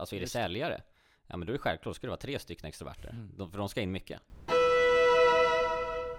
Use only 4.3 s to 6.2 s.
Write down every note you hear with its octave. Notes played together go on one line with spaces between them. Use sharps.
B4 E5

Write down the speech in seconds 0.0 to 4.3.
Alltså är det säljare? Ja men då är det självklart, ska det vara tre stycken extroverter. Mm. De, för de ska in mycket.